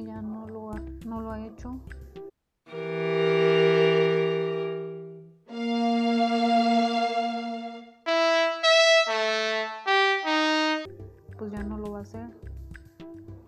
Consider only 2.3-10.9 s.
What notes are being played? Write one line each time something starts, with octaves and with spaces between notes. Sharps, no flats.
E3 G4 A#4
A#3 F5
E4
E5
A3
G4
D#4